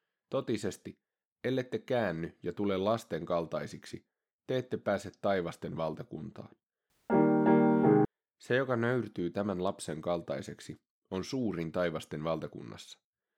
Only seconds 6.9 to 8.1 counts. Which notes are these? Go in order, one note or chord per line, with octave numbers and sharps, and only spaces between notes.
D#3 G3 A#3
D#3 G3 A#3
C3 D#3 G#3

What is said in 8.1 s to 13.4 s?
Se, joka nöyrtyy tämän lapsen kaltaiseksi, on suurin taivasten valtakunnassa.